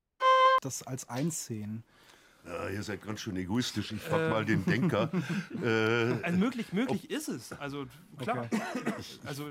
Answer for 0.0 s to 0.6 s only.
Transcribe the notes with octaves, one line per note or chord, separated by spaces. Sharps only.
C5